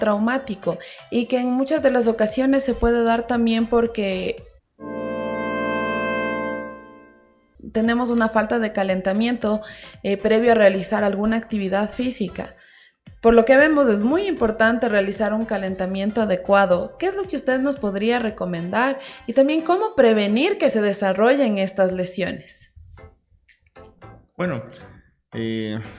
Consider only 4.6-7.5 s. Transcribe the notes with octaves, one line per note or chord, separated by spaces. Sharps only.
A#1 A3 D4 C5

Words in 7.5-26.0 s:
tenemos una falta de calentamiento eh, previo a realizar alguna actividad física. Por lo que vemos es muy importante realizar un calentamiento adecuado. ¿Qué es lo que usted nos podría recomendar? Y también cómo prevenir que se desarrollen estas lesiones. Bueno, eh,